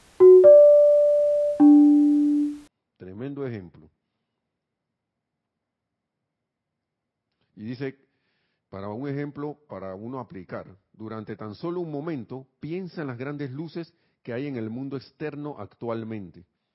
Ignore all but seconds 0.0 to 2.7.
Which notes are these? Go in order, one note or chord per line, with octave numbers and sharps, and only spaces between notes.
F#4
D5
D4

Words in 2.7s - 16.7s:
Tremendo ejemplo. Y dice, para un ejemplo, para uno aplicar, durante tan solo un momento, piensa en las grandes luces que hay en el mundo externo actualmente.